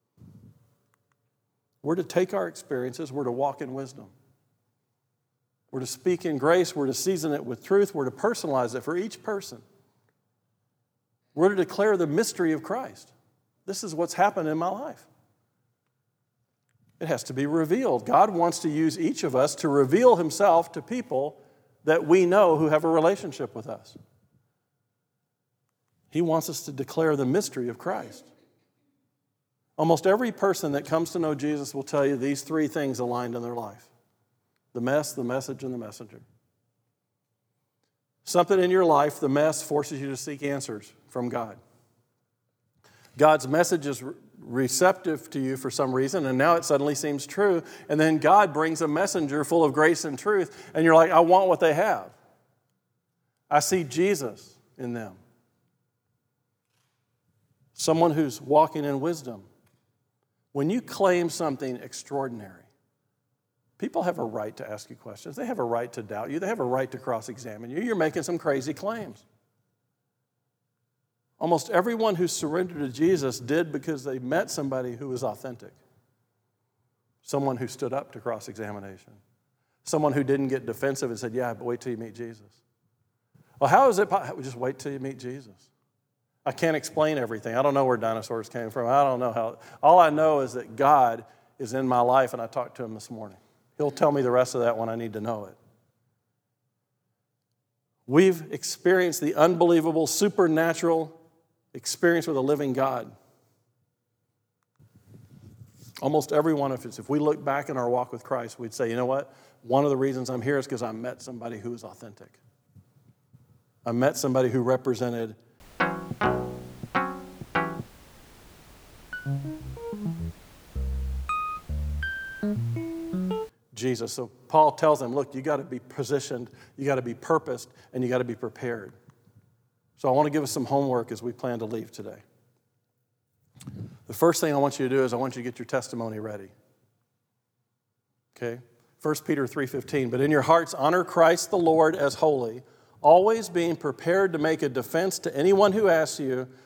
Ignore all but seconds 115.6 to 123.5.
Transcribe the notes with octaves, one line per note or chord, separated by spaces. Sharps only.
E3 F#3 C#4 C5
B1 B2 G#3
F#3 C4 C#4
E3 F#3 C#4 G4
F#6
C#3
D#4
C2
A#4
G#3
E3
E2
C2
D#6
D2
G6
G#3
A#2
E4
F#3
A4